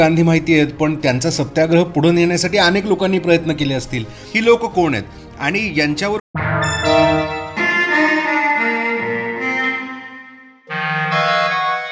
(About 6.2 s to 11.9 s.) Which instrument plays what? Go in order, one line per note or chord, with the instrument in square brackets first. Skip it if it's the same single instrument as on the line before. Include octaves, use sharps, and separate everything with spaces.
[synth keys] F2 [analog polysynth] A2 D#3
[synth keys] F2 E7 [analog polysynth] A6
[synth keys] C#2 G2 D7 [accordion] D#3 [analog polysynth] E5
[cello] F4
D#4
D4
A#3
A#2
C4
[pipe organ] D#3 F3
B4 D#5 F5 C#6 E6 G#6
F#5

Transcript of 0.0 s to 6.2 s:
गांधी माहिती आहेत पण त्यांचा सत्याग्रह पुढे नेण्यासाठी अनेक लोकांनी प्रयत्न केले असतील. ही लोक कोण आहेत? आणि यांच्यावर